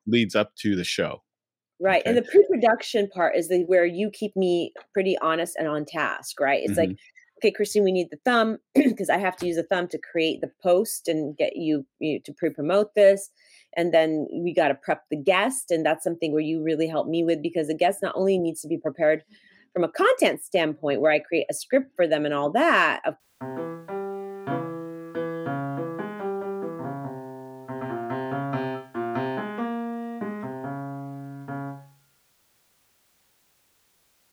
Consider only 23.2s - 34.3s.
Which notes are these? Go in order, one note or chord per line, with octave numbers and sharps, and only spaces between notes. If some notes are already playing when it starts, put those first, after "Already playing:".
C3
E3
G3
C#3
E3
E3
C#3
E3
G#3
G3
G3
E3
C3
C#3
C3
C3
C3
A#2
C3
C#3
C3
A#2
C3
G#3
A#3
G#3
C3
C#3
C#3